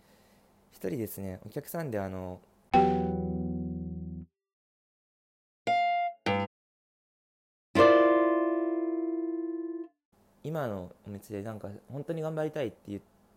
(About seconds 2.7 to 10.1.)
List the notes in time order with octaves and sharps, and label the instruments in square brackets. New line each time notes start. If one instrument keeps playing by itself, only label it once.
[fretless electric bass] E2 F#3 B3 [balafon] G4 G5
[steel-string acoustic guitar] F5
G2
[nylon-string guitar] E4 F4 A#4 C5 D5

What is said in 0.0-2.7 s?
一人ですねお客さんであの